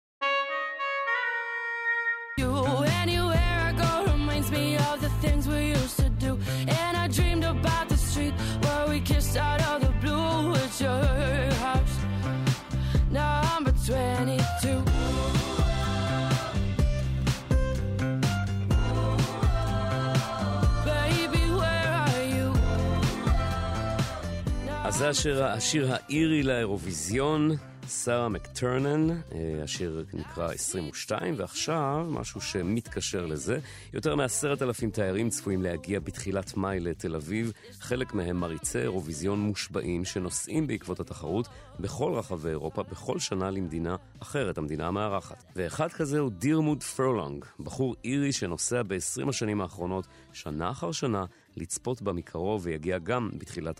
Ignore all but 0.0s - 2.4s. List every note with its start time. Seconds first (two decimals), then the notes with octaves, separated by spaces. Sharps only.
0.22 C#5
0.50 D#5
0.79 C#5
1.07 A#4
1.15 B4
1.23 A#4